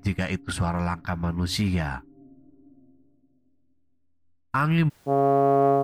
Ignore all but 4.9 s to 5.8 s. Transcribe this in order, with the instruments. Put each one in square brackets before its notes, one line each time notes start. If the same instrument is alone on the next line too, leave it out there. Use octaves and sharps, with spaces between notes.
[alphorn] C#3